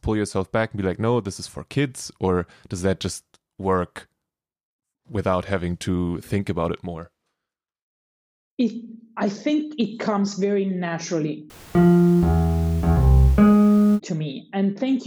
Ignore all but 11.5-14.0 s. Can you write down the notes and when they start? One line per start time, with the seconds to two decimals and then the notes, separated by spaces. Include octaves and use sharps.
11.75 F3
12.23 E2
12.83 E2
12.96 C2
13.38 G#3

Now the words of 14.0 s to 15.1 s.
to me. And thank